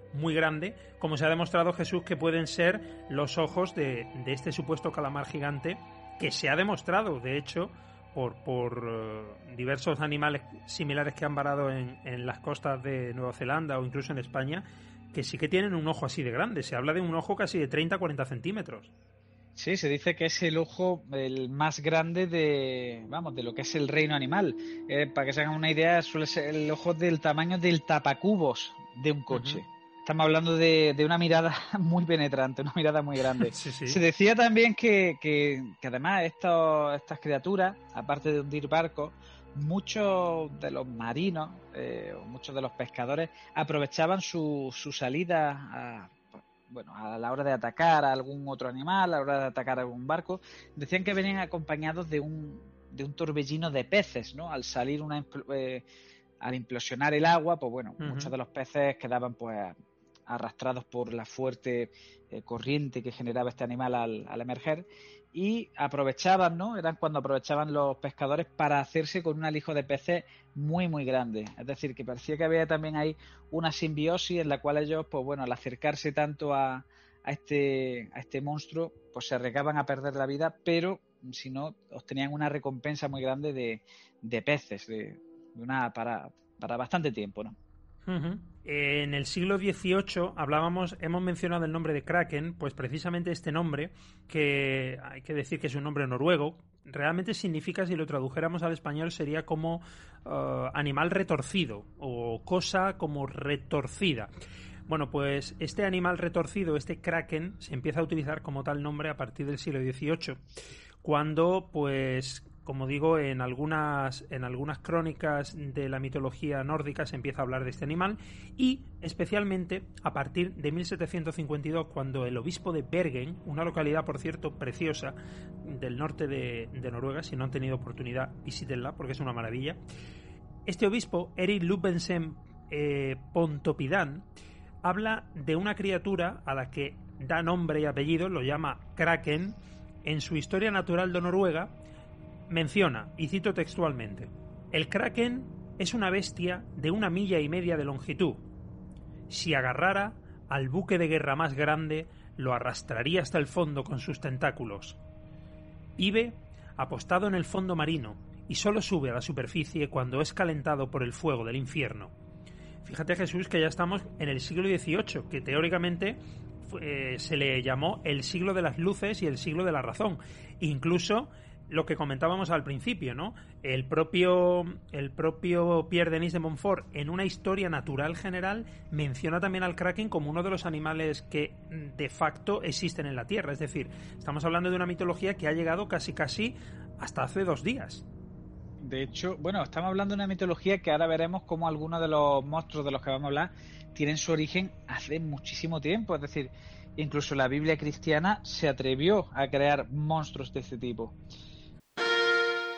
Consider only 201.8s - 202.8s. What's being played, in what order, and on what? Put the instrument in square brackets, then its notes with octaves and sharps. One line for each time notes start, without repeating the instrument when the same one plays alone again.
[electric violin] F4 A#4